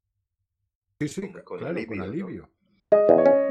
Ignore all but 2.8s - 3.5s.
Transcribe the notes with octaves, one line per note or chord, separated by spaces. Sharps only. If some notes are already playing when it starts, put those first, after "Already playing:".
G#3 D#5
E2
C#5
C#4